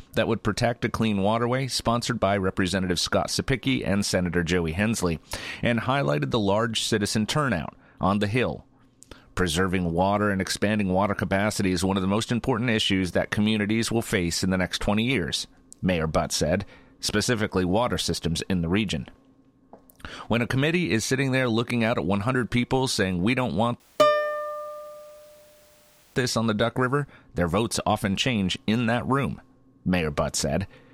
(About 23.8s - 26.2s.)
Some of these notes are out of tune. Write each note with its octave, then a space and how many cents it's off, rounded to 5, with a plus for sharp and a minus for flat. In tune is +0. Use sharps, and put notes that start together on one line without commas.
D5 +30